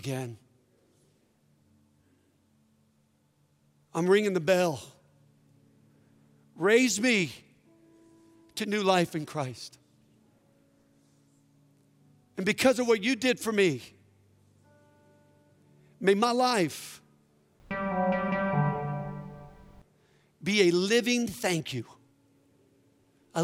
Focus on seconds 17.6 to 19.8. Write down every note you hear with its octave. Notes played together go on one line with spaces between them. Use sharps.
G3
F#3
G3
G3
D3